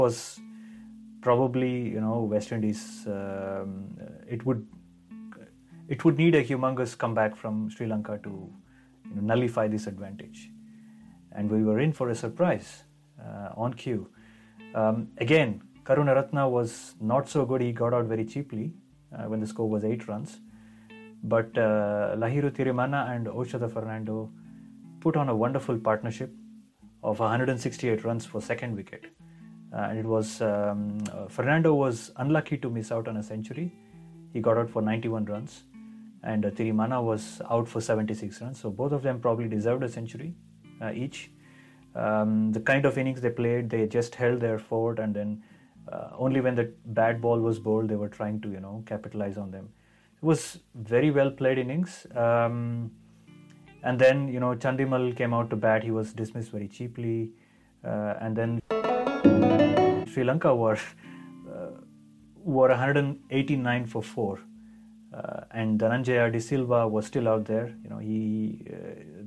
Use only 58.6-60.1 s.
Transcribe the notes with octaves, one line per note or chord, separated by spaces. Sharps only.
A3
A3
B3
C#4
A1 G2 E3 C#4
B3
E4
D4
F#4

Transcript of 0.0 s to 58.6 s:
was probably, you know, West Indies. Um, it would it would need a humongous comeback from Sri Lanka to you know, nullify this advantage, and we were in for a surprise uh, on cue. Um, again, Karunaratne was not so good. He got out very cheaply uh, when the score was eight runs. But uh, Lahiru Thirimanne and Oshada Fernando put on a wonderful partnership of 168 runs for second wicket. Uh, and it was um, uh, Fernando was unlucky to miss out on a century. He got out for 91 runs, and uh, Thirimanne was out for 76 runs. So both of them probably deserved a century uh, each. Um, the kind of innings they played, they just held their fort, and then uh, only when the bad ball was bowled, they were trying to you know capitalize on them. It was very well played innings. Um, and then you know Chandimal came out to bat. He was dismissed very cheaply, uh, and then